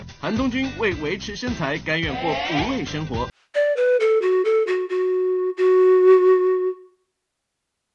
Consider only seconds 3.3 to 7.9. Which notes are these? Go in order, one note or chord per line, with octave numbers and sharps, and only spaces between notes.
D5
B4
A4
F#4
A4
F#4
F#4
F#4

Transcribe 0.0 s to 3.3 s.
韩东君为维持身材，甘愿过无味生活。